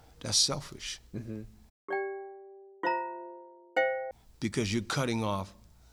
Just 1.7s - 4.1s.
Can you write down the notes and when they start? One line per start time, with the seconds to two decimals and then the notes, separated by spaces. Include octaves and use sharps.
1.88 G4 D5 G5
2.83 F4 C5 E5 A#5
3.76 C5 E5 G5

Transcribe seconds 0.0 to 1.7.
that's selfish. Mm-hmm.